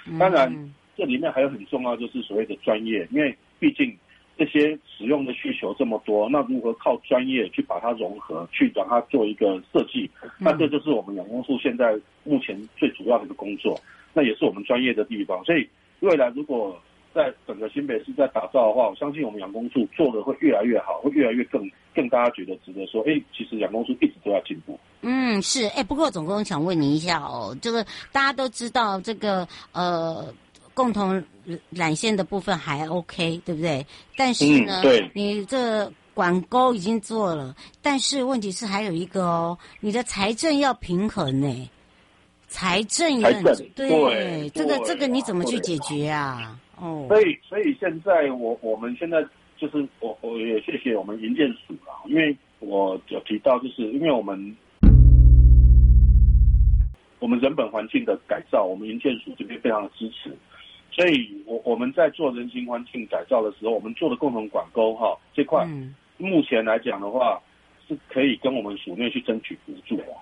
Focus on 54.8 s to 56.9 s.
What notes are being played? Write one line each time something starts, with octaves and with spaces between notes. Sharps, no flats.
F#1 B1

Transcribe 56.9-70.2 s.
我们人本环境的改造，我们营建署这边非常的支持，所以我我们在做人行环境改造的时候，我们做的共同管沟哈这块，目前来讲的话是可以跟我们署内去争取补助的，